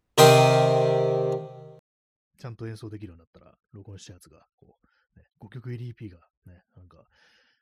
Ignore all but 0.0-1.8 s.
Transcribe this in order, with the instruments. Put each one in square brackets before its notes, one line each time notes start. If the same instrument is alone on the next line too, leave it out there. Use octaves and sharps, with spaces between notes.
[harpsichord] C3 D#3 A#4 G5 C6 D#6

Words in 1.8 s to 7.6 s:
ちゃんと演奏できるようになったら、録音したやつが、こう、ね、5曲 LEP がね、なんか、